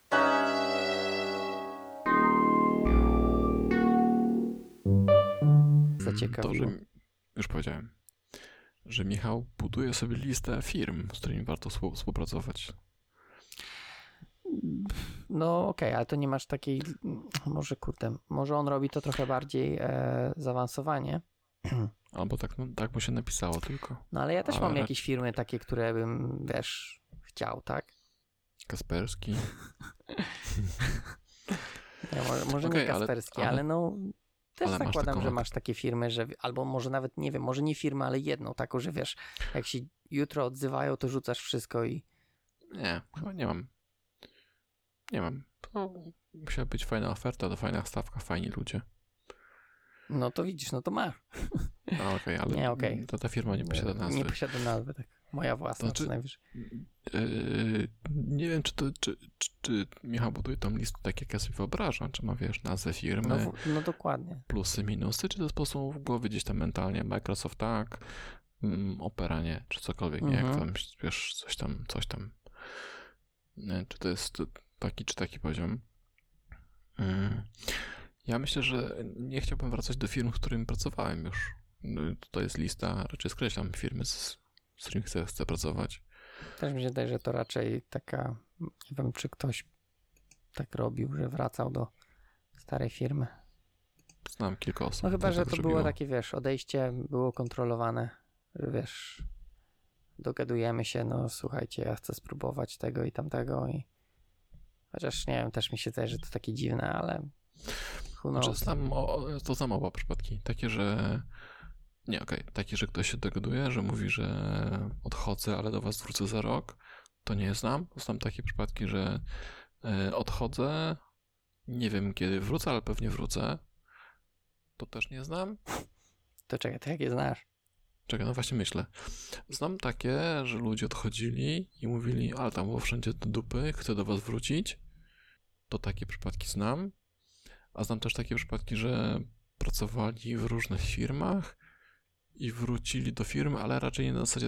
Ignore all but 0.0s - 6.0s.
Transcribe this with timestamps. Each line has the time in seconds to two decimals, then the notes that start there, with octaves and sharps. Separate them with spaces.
0.12 G2 C#4 D#4 E5 F#5
2.06 D#1 D#4 C6
2.85 A#1 D6
3.71 A#3 F#4
4.86 G2
5.08 D5
5.42 D3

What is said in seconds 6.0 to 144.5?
zaciekawiło. To, że, już powiedziałem, że Michał buduje sobie listę firm, z którymi warto współpracować. No okej, okay, ale to nie masz takiej, może kurde, może on robi to trochę bardziej e, zaawansowanie. Albo tak, no, tak mu się napisało tylko. No ale ja też ale... mam jakieś firmy takie, które bym, wiesz, chciał, tak? Kasperski. może, może okay, nie Kasperski, ale, ale... ale no też Ale zakładam, taką- że masz takie firmy, że albo może nawet, nie wiem, może nie firmę, ale jedną taką, że wiesz, jak się jutro odzywają, to rzucasz wszystko i Nie, chyba nie mam. Nie mam. To musiała być fajna oferta, to fajna stawka, fajni ludzie. No to widzisz, no to. No okej, ale Nie, okej. to ta firma nie posiada nazwy. Nie posiada nazwy, tak. Moja własna, To czy- czy najwyżej. Yy, nie wiem, czy to, czy, czy, czy Michał buduje tą listę tak, jak ja sobie wyobrażam, czy ma, wiesz, nazwę firmy, No, no dokładnie. plusy, minusy, czy to prostu w głowie gdzieś tam mentalnie, Microsoft tak, mm, Opera nie, czy cokolwiek, nie, jak Mhm. tam, wiesz, coś tam, coś tam. Nie, czy to jest taki, czy taki poziom. Mm. Ja myślę, że nie chciałbym wracać do firm, z którymi pracowałem już. To jest lista, raczej skreślam firmy, z, z którymi chcę, chcę pracować. Też mi się wydaje, że to raczej taka, nie wiem, czy ktoś tak robił, że wracał do starej firmy. Znam kilka osób. No chyba, że tak to było takie, wiesz, odejście było kontrolowane, że wiesz, dogadujemy się, no słuchajcie, ja chcę spróbować tego i tamtego i chociaż nie wiem, też mi się wydaje, że to takie dziwne, ale Znaczy, o, to znam oba przypadki. Takie, że. Nie, okej. Takie, że ktoś się dogaduje, że mówi, że odchodzę, ale do was wrócę za rok. To nie znam. Znam takie przypadki, że e, odchodzę. Nie wiem kiedy wrócę, ale pewnie wrócę. To też nie znam. To czekaj, to jakie znasz? Czekaj, no właśnie myślę. Znam takie, że ludzie odchodzili i mówili, ale tam było wszędzie do dupy, chcę do was wrócić. To takie przypadki znam. A znam też takie przypadki, że pracowali w różnych firmach i wrócili do firmy, ale raczej nie na zasadzie